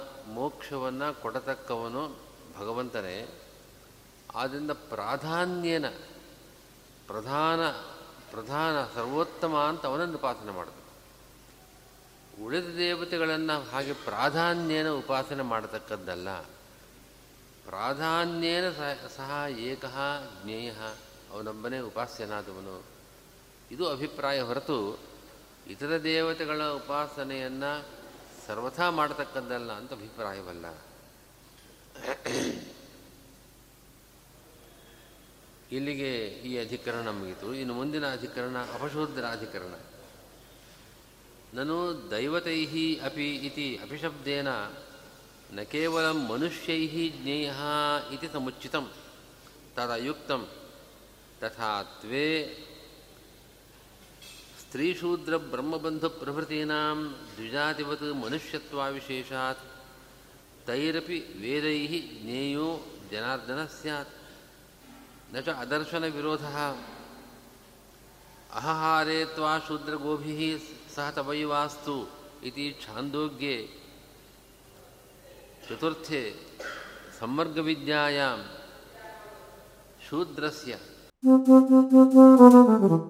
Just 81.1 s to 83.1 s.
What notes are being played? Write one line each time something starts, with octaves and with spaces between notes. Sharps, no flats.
C4
C4
C4
C4
C4
B3
B3
A3
G3
E3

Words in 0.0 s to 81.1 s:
ಮೋಕ್ಷವನ್ನು ಕೊಡತಕ್ಕವನು ಭಗವಂತನೇ. ಆದ್ದರಿಂದ ಪ್ರಾಧಾನ್ಯನ, ಪ್ರಧಾನ ಪ್ರಧಾನ, ಸರ್ವೋತ್ತಮ ಅಂತ ಅವನನ್ನು ಉಪಾಸನೆ ಮಾಡಬೇಕು ಉಳಿದ ದೇವತೆಗಳನ್ನು ಹಾಗೆ ಪ್ರಾಧಾನ್ಯನ ಉಪಾಸನೆ ಮಾಡತಕ್ಕದ್ದಲ್ಲ. ಪ್ರಾಧಾನ್ಯನ ಸಹ ಏಕ ಜ್ಞೇಯ ಅವನೊಬ್ಬನೇ ಉಪಾಸ್ಯನಾದವನು. ಇದು ಅಭಿಪ್ರಾಯ ಹೊರತು ಇತರ ದೇವತೆಗಳ ಉಪಾಸನೆಯನ್ನು ಸರ್ವಥಾ ಮಾಡತಕ್ಕದ್ದಲ್ಲ ಅಂತ ಅಭಿಪ್ರಾಯವಲ್ಲ. ಇಲ್ಲಿಗೆ ಈ ಅಧಿಕರಣ ಮುಗಿತು. ಇನ್ನು ಮುಂದಿನ ಅಧಿಕರಣ ಅಪಶೂದ್ರ ಅಧಿಕರಣ. ನನು ದೈವತೈ ಅಪಿ ಇತಿ ಅಪಿಶಬ್ದೇನ ನ ಕೇವಲ ಮನುಷ್ಯೈ ಜ್ಞೇಯ ಇತಿ ಸಮುಚಿತಂ ತದಯುಕ್ತಂ. ತಥಾ ತ್ವೇ ಸ್ತ್ರೀಶೂದ್ರ ಬ್ರಹ್ಮಬಂಧು ಪ್ರಭೃತೀನಾಂ ದ್ವಿಜಾತಿವತ್ ಮನುಷ್ಯತ್ವಾವಿಶೇಷಾತ್ ತೈರಪಿ ವೇದೈ ಜ್ಞೇಯೋ ಜನಾರ್ದನ ಸ್ಯಾತ್ನ ಚ ಅದರ್ಶನ ವಿರೋಧ ಅಹಹಾರೇ ತ್ವಾ ಶೂದ್ರಗೋಭಿ ಸಹ ತವೈವಾಸ್ತು ಇತಿ ಛಾಂದೋಗ್ಯೆ ಚತುರ್ಥೆ ಸಮ್ಮರ್ಗವಿದ್ಯಾಯಾಂ ಶೂದ್ರಸ್ಯ